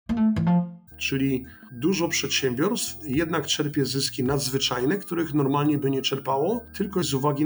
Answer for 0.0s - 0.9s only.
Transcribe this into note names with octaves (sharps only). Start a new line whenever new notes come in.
A#3
A3
E3
F3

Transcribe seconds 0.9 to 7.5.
czyli dużo przedsiębiorstw jednak czerpie zyski nadzwyczajne, których normalnie by nie czerpało, tylko z uwagi